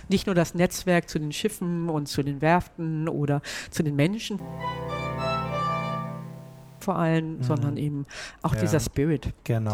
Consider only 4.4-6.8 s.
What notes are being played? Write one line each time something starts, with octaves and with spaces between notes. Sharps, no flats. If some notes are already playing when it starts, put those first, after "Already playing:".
Already playing: D2 C3 E3
B4 B5
D5 D6
E5 E6
D5 D6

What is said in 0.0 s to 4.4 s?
Nicht nur das Netzwerk zu den Schiffen und zu den Werften oder zu den Menschen